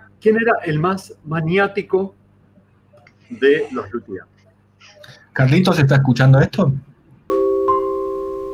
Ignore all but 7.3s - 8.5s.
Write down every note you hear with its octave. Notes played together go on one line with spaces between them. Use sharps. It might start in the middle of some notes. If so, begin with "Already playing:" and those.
Already playing: E4 G4 C5 C#6
C6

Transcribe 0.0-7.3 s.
quién era el más maniático de los Luthier. ¿Carlitos está escuchando esto?